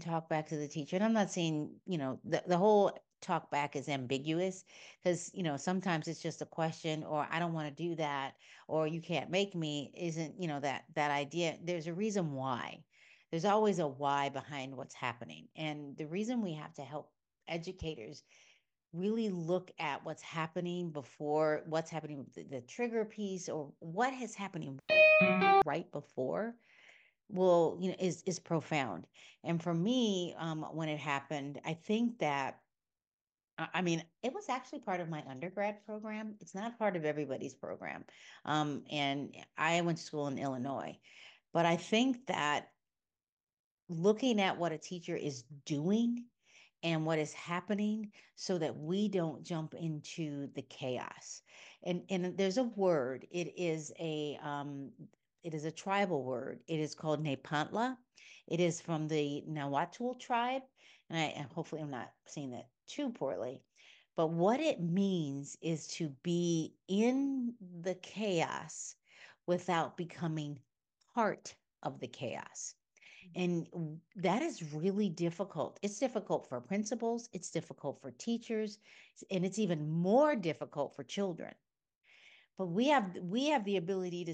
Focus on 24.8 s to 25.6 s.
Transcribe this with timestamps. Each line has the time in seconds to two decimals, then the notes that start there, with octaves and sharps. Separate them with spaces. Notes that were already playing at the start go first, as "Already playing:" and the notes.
24.90 D#5
25.21 F#3
25.41 G4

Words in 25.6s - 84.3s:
right before will you know is is profound and for me um when it happened i think that I mean, it was actually part of my undergrad program. It's not part of everybody's program. Um, and I went to school in Illinois. But I think that looking at what a teacher is doing and what is happening so that we don't jump into the chaos. And and there's a word, it is a um it is a tribal word. It is called Nepantla. It is from the Nahuatl tribe. And I hopefully I'm not saying that too poorly. But what it means is to be in the chaos without becoming part of the chaos. Mm-hmm. And that is really difficult. It's difficult for principals, it's difficult for teachers, and it's even more difficult for children. But we have we have the ability to